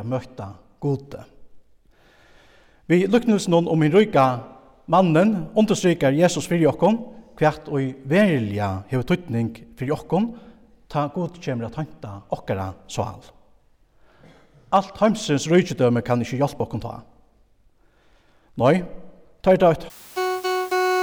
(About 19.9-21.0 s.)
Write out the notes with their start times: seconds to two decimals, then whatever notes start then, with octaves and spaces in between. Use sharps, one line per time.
20.17 F#4
20.44 F#4
20.72 F#4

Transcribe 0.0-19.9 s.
a møtta gode? Vi luknes noen om min røyga mannen understrykar Jesus fyrir okkom kvært og verilja hever tøytning fyrir okkom ta god kjemra tanta okkara sval. Alt heimsins rujtidøme kan ikkje hjelpe okken ta. Nei, tar det et